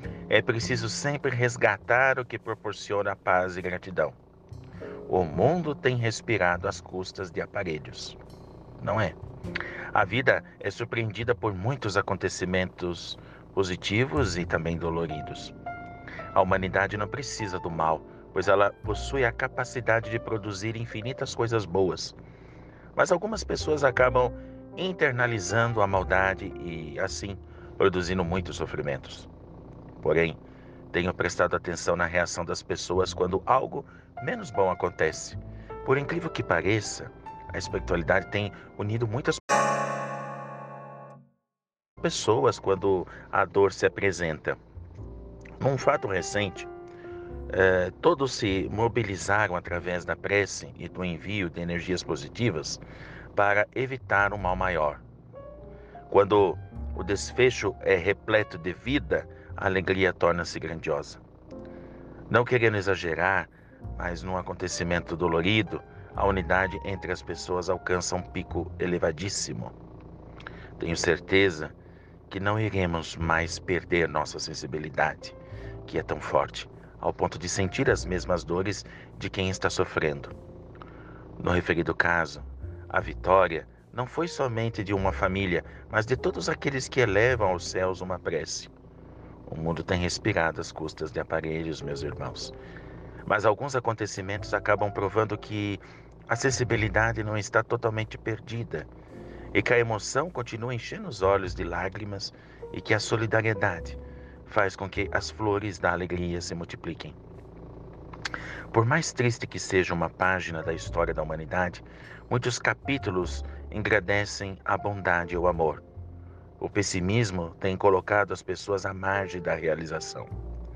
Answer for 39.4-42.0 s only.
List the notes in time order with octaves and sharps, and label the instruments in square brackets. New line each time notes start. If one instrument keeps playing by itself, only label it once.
[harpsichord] C#3 E3 F3 G#3 A3 D4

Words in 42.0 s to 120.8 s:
pessoas quando a dor se apresenta. Num fato recente, eh, todos se mobilizaram através da prece e do envio de energias positivas para evitar um mal maior. Quando o desfecho é repleto de vida, a alegria torna-se grandiosa. Não querendo exagerar, mas num acontecimento dolorido, a unidade entre as pessoas alcança um pico elevadíssimo. Tenho certeza que não iremos mais perder nossa sensibilidade, que é tão forte, ao ponto de sentir as mesmas dores de quem está sofrendo. No referido caso, a vitória não foi somente de uma família, mas de todos aqueles que elevam aos céus uma prece. O mundo tem respirado às custas de aparelhos, meus irmãos. Mas alguns acontecimentos acabam provando que a sensibilidade não está totalmente perdida e que a emoção continua enchendo os olhos de lágrimas e que a solidariedade faz com que as flores da alegria se multipliquem. Por mais triste que seja uma página da história da humanidade, muitos capítulos engrandecem a bondade e o amor. O pessimismo tem colocado as pessoas à margem da realização.